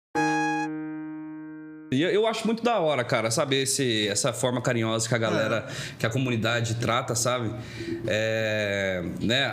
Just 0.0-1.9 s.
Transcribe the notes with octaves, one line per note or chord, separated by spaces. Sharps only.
D#3 G#5